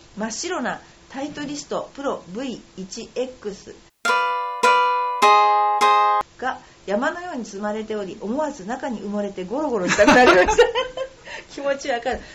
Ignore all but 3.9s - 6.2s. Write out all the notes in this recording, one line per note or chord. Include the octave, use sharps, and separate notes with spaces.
B4 D5 F5
B4 D5 F5
G#4 C5 D#5
G#4 C5 D#5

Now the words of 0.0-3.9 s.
真っ白な タイトリストプロ V1X